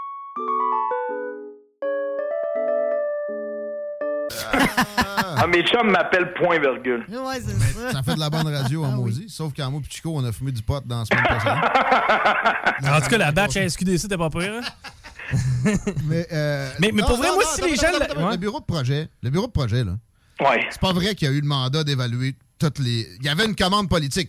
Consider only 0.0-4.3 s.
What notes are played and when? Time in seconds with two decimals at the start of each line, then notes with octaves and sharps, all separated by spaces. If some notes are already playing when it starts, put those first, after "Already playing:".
Already playing: C#6
0.36 B3 F#4 A4 D6
0.48 C#6
0.60 B5
0.72 A5
0.91 B4
1.09 B3 D4 G#4
1.82 D4 G#4 C#5
2.19 D5
2.31 E5
2.43 D5
2.55 B3 D4 A4 E5
2.68 D5
2.92 D5
3.29 A3 D4 G#4
4.01 D4 A4 D5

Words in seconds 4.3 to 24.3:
Ah, mes chums m'appellent point virgule. ouais, c'est ça. Ça fait de la bonne radio en maudit. Sauf qu'en moi et Chico, on a fumé du pot dans la semaine précédente. En tout cas, la batch à SQDC, t'es pas pire. hein? mais, euh, mais, mais non, pour vrai, non, moi, non, si les gens. Ouais. Le bureau de projet, le bureau de projet, là. C'est pas vrai qu'il y a eu le mandat d'évaluer toutes les. Il y avait une commande politique.